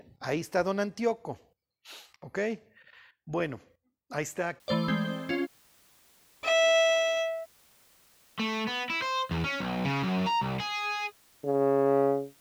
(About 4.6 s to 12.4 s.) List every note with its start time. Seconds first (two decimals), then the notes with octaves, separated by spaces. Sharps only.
4.68 E3 A3 C5 D5
4.88 G#3 C4 G7
5.29 C#4 F4
6.44 E5
8.39 A3
8.67 B3
8.90 E4
9.02 C5
9.31 E2
9.44 C#4
9.60 B1
9.84 C#3
10.03 F#2
10.27 A#5
10.42 C2
10.60 G#4
11.45 C#3